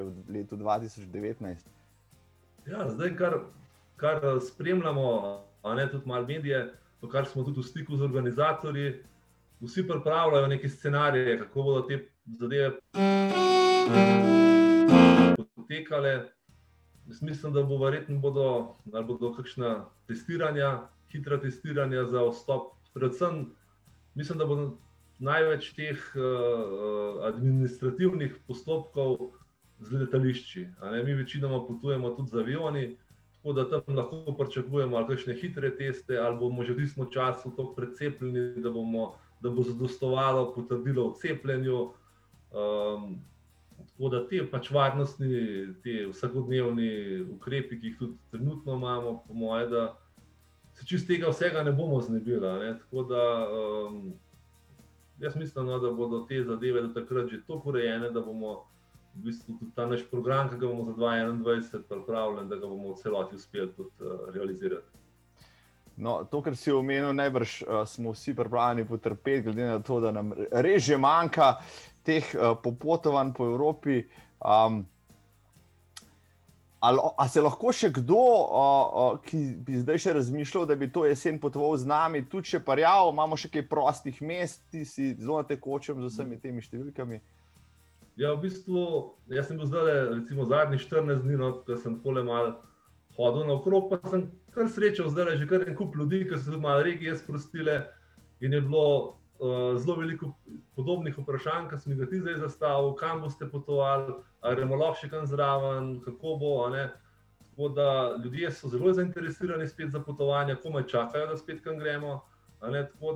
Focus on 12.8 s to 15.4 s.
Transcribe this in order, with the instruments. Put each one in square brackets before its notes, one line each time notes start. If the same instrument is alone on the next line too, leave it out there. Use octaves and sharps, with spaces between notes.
[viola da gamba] G3
F#4
A#2 G3
E4
F2 A#3